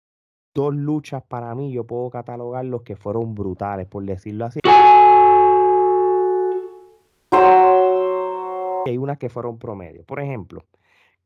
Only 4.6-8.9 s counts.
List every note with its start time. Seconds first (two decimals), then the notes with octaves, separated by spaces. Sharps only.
4.65 F#4 A4 G#5
7.32 F#3 C5 E6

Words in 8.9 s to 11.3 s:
Hay unas que fueron promedio. Por ejemplo,